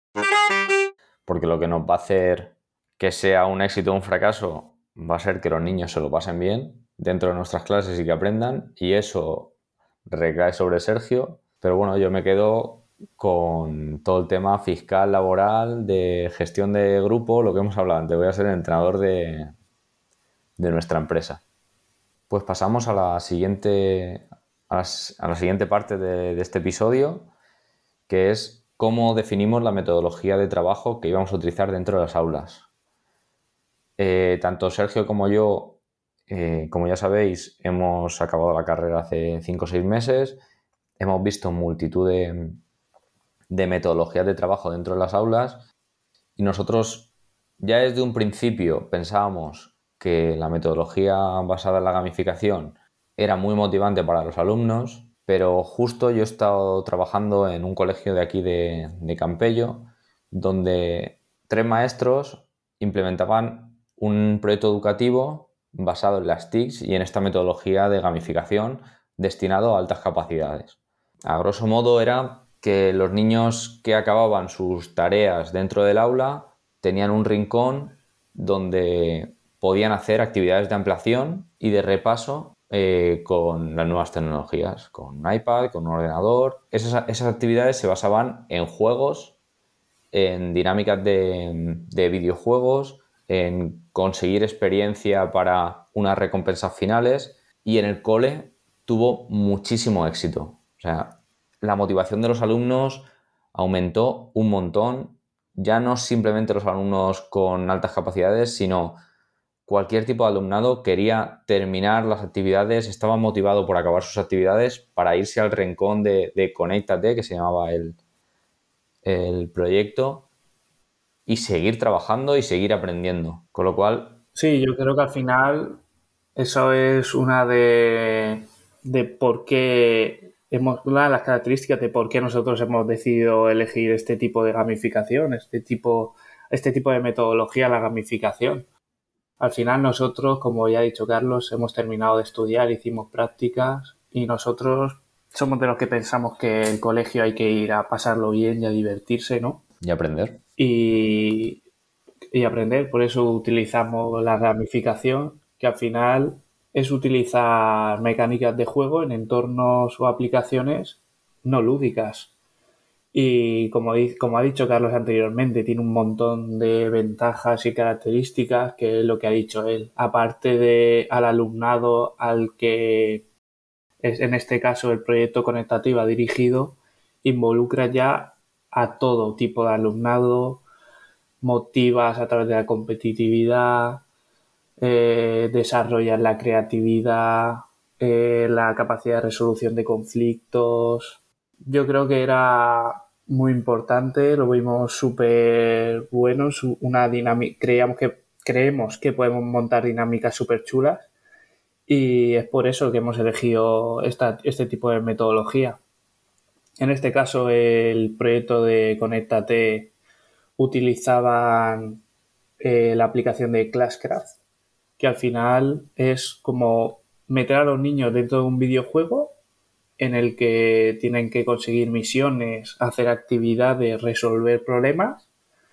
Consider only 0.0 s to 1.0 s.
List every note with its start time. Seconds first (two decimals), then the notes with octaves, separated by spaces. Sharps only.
0.14 G#2
0.22 G4
0.32 G#4
0.49 G3 G4
0.67 G4